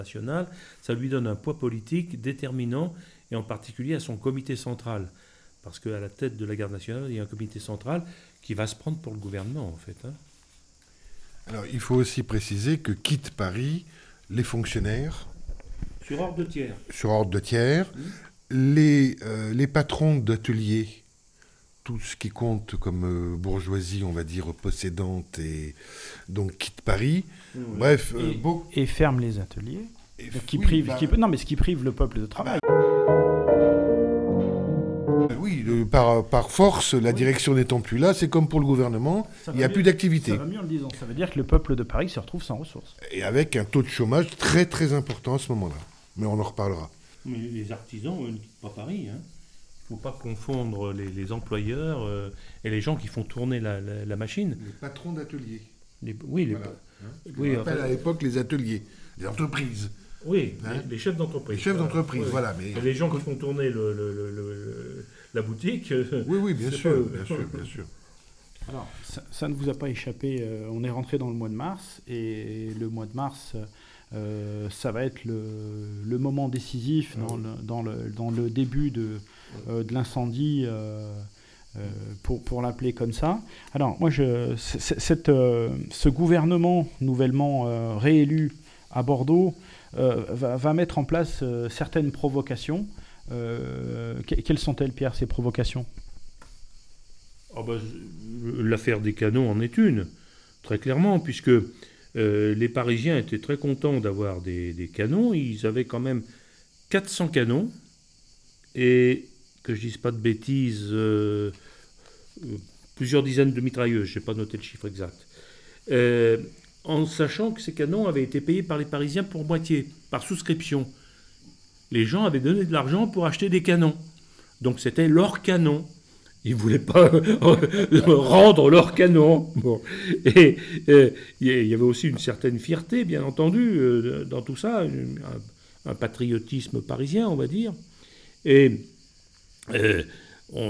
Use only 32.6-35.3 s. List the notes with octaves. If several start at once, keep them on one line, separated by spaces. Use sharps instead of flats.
A#4
D#3 G#4 B4
D#2 B4 D#5
A#1 A#4 D5
A#3
F#1
D#3
D3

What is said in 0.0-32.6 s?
nationale, ça lui donne un poids politique déterminant et en particulier à son comité central. Parce qu'à la tête de la garde nationale, il y a un comité central qui va se prendre pour le gouvernement, en fait. Hein. Alors, il faut aussi préciser que quitte Paris les fonctionnaires. Sur ordre de tiers. Sur ordre de tiers. Mmh. Les, euh, les patrons d'ateliers, tout ce qui compte comme euh, bourgeoisie, on va dire, possédante, et donc quitte Paris. Bref. Euh, et, ferme les ateliers qui prive, bah, non, mais ce qui prive le peuple de travail.